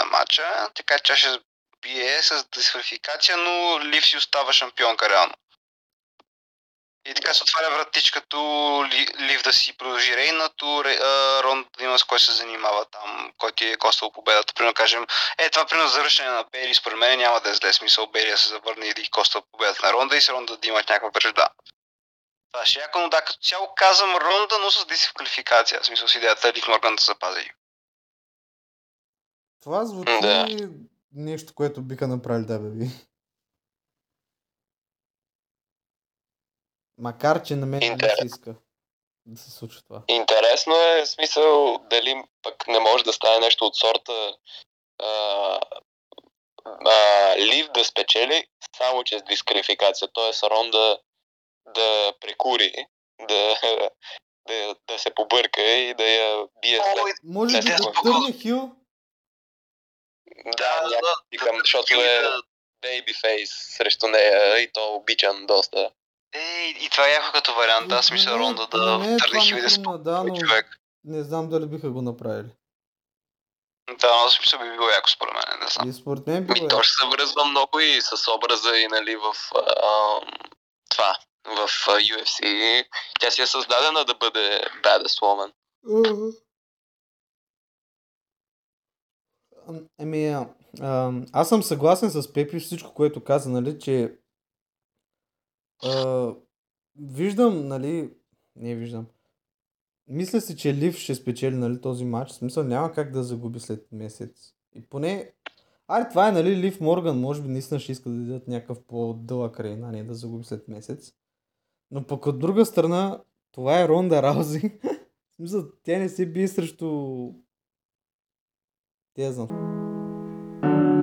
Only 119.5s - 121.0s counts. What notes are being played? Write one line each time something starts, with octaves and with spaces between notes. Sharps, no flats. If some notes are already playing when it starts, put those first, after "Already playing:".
Already playing: E3 G#3
D3 F#3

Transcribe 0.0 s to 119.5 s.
матча. Така че ще бие с дисферификация, но Лив си остава шампионка реално. И така се отваря вратичкато Ли- Лив да си продължи рейнато, Рон да има с кой се занимава там, кой ти е коствал победата. Примерно кажем, е това примерно завършение на Бери, според мен няма да е зле смисъл Бери да се завърне и да ги коства победата на Ронда и с Ронда да имат някаква връжда. Това ще е яко, но да, като цяло казвам ронда, но с дисквалификация. В смисъл с идеята Лив Морган да запази. Това звучи Да. Нещо, което биха направили WWE. Макар, че на мен не ми Интерес. се иска да се случи това. Интересно е, в смисъл, дали пък не може да стане нещо от сорта а, а, Лив да спечели само чрез дисквалификация, т.е. Ронда да прекури, да, да, да се побърка и да я бие след. Може да? Да, да, е да- да, да ми да се хрумна, да, но човек. не знам дали биха го направили. Да, но смисъл би било яко според мен, не знам. И според мен Ми, било то е. ще се връзва много и с образа и нали в а, това, в а, UFC. Тя си е създадена да бъде baddest woman. Ам, Еми, а, аз съм съгласен с Пепи всичко, което каза, нали, че а, виждам, нали, не виждам. Мисля си, че Лив ще спечели, нали, този матч. В смисъл няма как да загуби след месец. И поне... Аре, това е, нали, Лив Морган. Може би наистина ще иска да дадат някакъв по-дълъг рейн, а не да загуби след месец. Но пък от друга страна, това е Ронда Раузи. Смисъл, тя не се бие срещу те знам